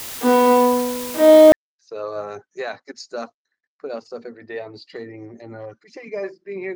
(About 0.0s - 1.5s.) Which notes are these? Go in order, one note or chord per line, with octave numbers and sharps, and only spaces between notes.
B3
D#4